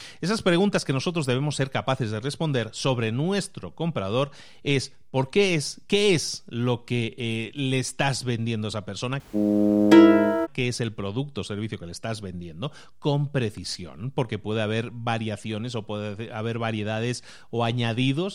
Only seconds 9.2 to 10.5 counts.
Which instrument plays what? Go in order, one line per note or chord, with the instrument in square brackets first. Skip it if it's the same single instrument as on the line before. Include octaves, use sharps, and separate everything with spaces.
[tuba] G#2
[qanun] E4 A#4 E5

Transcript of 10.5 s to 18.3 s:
¿Qué es el producto o servicio que le estás vendiendo? Con precisión, porque puede haber variaciones o puede haber variedades o añadidos.